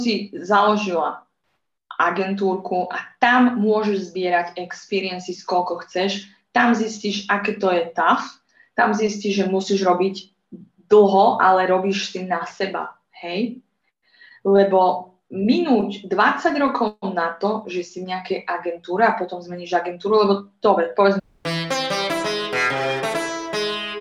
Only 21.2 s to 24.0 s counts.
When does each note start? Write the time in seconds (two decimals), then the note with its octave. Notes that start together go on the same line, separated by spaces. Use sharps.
21.45 E3
21.70 C4
21.90 G3
22.10 E4
22.24 G#3
22.53 B2
22.70 C3
23.03 A3
23.15 E4
23.53 G#3